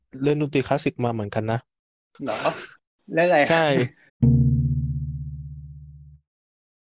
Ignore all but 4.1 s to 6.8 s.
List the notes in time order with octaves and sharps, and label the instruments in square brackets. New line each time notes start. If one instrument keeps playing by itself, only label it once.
[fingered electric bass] D2 C3 A#3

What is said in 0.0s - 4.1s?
เล่นดนตรีคลาสสิกมาเหมือนกันนะเนาะเล่นอะไรใช่